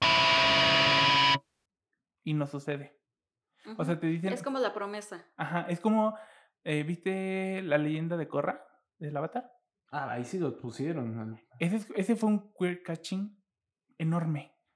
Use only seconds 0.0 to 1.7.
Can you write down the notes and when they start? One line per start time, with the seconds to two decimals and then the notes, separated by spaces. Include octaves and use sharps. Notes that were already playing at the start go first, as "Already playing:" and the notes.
0.02 C#3 E4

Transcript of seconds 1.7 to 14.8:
Y no sucede. O sea, te dicen, Es como la promesa. ajá, es como, eh, ¿viste la leyenda de Korra? ¿Del avatar? Ah, ahí sí lo pusieron. Ese, es- ese fue un queer catching enorme.